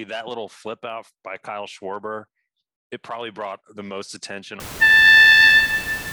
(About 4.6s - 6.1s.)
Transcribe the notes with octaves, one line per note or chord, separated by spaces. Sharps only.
A5